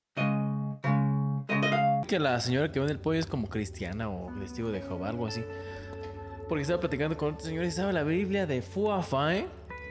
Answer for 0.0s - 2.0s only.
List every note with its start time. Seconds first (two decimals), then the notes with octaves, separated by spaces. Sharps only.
0.17 C#3 G#3 D#5
0.84 C#3 G#3
1.49 C#3 G#3 D#5
1.63 D#5
1.72 F5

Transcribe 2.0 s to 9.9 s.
que la señora que vende el pollo es como cristiana o testigo de Jehová, algo así. Porque estaba platicando con otro señor y estaba la Biblia de Fuafae.